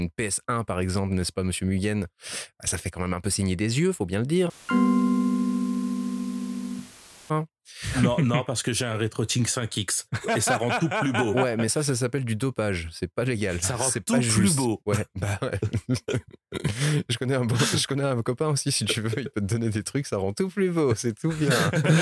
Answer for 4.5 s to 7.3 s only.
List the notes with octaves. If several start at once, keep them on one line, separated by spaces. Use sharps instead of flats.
G3 A#3 B3 C6 F6